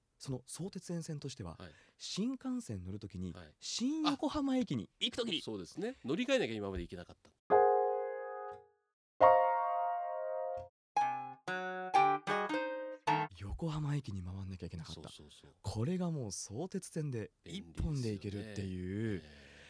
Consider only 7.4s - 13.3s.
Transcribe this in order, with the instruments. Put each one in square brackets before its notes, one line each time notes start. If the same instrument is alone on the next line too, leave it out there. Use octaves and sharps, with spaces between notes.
[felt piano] G#4 A#4 C5 F#5 G#5
C5 D#5 F5 A#5 C#6
[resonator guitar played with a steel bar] C3 G#5
F#3
D3 G4 G5 G#5
G3 F#4 G#4 D#5
D#4 C5
G2 D#3 A3 A5 A#5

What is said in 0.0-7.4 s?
その相鉄沿線としては、はい。新幹線乗るときに、はい。新横浜駅に行くときにそうですね。乗り換えなきゃ今まで行けなかった。